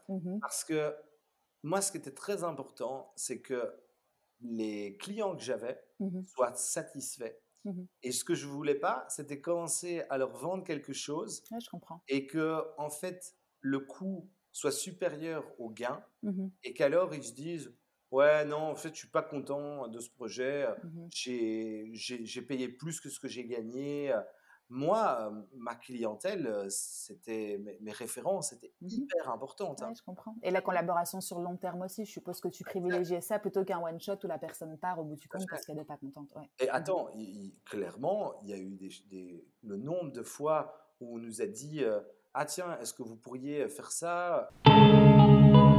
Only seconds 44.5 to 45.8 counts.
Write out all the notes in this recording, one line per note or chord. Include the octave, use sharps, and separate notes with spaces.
D2 C#3 G#3 A4
G#4
B4